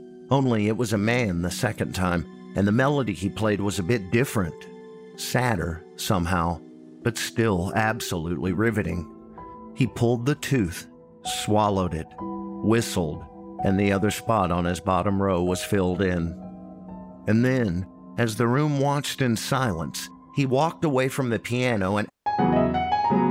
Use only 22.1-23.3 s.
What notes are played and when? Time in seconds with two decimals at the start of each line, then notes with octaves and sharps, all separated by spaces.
22.26 G#5
22.38 E2 C#3 F#3 B3 F#5
22.52 D#5
22.56 E5
22.74 F#5
22.92 G#5
23.04 A#5
23.10 C#3 F#3 B3